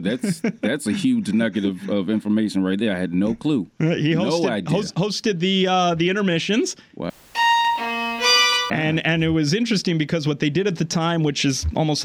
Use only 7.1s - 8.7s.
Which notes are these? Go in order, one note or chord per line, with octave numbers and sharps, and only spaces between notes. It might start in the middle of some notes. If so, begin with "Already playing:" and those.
A#5
A#3
B4 D6